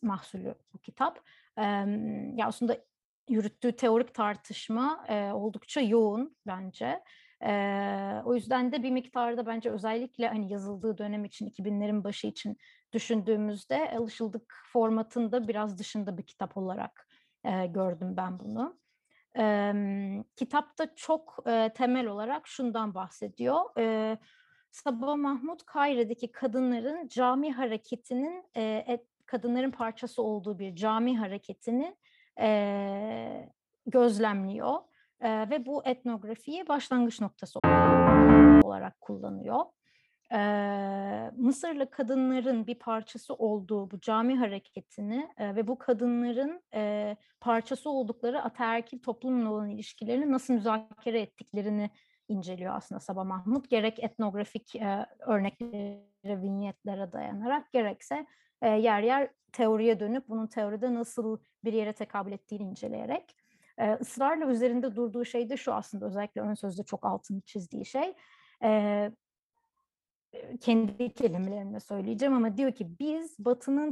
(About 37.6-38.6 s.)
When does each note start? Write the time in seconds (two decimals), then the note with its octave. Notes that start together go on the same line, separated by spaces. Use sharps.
37.64 F2
37.85 F2
38.07 D2
38.29 D2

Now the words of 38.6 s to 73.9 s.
olarak kullanıyor. E, Mısırlı kadınların bir parçası olduğu bu cami hareketini e, ve bu kadınların e, parçası oldukları ataerkil toplumla olan ilişkilerini nasıl müzakere ettiklerini inceliyor aslında Sabah Mahmut. Gerek etnografik e, örneklere, vinyetlere dayanarak gerekse e, yer yer teoriye dönüp bunun teoride nasıl bir yere tekabül ettiğini inceleyerek. E, ısrarla üzerinde durduğu şey de şu aslında özellikle ön sözde çok altını çizdiği şey. Kendi kelimelerimle söyleyeceğim ama diyor ki biz batının